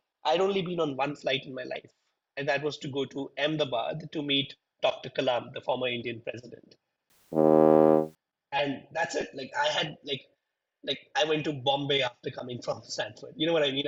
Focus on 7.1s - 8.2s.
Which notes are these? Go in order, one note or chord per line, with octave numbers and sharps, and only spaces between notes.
D#2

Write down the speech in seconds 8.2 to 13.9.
And that's it. Like I had like like I went to Bombay after coming from Stanford. You know what I mean?